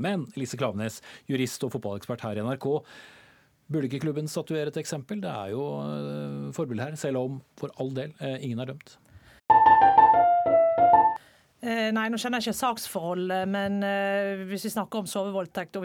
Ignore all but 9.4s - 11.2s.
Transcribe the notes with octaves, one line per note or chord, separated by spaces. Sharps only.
A5
A5
G5
A5
F5
E5
F5
A5